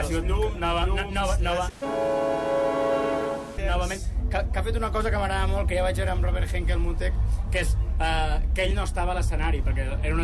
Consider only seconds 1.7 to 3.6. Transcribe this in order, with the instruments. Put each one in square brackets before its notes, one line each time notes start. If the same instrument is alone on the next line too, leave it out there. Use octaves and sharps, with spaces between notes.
[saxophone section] D#2 C#3 E3 A3 C#4 C#5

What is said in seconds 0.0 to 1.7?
ha sigut els llums, nova, llums, nova, nova,